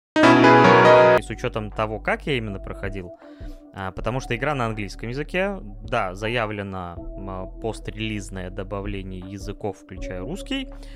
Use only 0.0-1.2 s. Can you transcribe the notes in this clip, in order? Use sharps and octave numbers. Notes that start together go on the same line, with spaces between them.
D#4
B2 C#4 E4
G#4 B4
F#3 A#4 C#5
B4 D#5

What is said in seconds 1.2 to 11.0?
И с учетом того, как я именно проходил, а, потому что игра на английском языке, да, заявлено пострелизное добавление языков, включая русский,